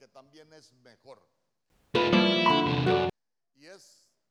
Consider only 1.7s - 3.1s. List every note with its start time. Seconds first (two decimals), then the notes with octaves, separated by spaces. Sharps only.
1.95 A3 D#4 F4 B4
2.13 F3 G3 A#3 E4
2.46 D3 B5
2.66 E2 C3
2.86 F#2 F#4 A4 D5